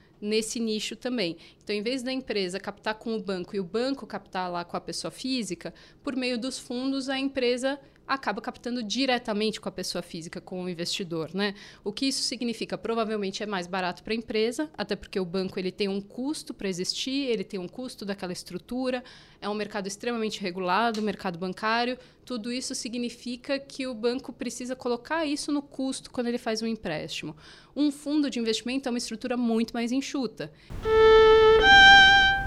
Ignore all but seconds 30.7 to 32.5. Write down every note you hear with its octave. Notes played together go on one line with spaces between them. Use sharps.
A4
G5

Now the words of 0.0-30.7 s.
nesse nicho também. Então, em vez da empresa captar com o banco e o banco captar lá com a pessoa física, por meio dos fundos, a empresa acaba captando diretamente com a pessoa física, com o investidor, né? O que isso significa? Provavelmente é mais barato para a empresa, até porque o banco ele tem um custo para existir, ele tem um custo daquela estrutura, é um mercado extremamente regulado, o mercado bancário, tudo isso significa que o banco precisa colocar isso no custo quando ele faz um empréstimo. Um fundo de investimento é uma estrutura muito mais enxuta.